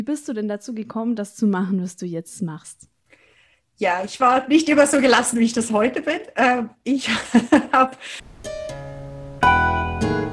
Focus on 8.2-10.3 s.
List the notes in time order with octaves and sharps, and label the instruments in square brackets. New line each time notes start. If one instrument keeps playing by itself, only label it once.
[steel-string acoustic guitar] D5 D#5
C#3
[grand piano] E1 [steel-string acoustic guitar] E4 [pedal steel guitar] B4 F#5 [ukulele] G5 B5
[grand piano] A2 D#3 [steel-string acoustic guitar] F#3 A#3 G#4